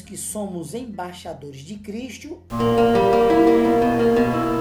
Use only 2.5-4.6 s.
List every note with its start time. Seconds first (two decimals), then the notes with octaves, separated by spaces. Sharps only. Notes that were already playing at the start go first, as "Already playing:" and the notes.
Already playing: A#2
2.60 A#3
2.78 A#3
2.95 G3
3.13 A#3
3.30 E4
3.47 A#3
3.65 B2
3.82 B2
3.99 A#3
4.16 B2
4.34 E4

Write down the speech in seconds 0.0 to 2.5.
que somos embaixadores de Cristo